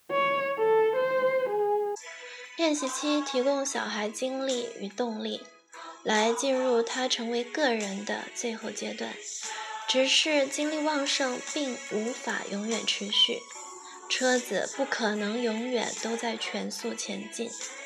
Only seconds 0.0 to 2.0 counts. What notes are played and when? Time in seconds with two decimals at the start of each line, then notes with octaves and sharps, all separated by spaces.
0.12 C#5
0.59 A4
0.96 C5
1.50 G#4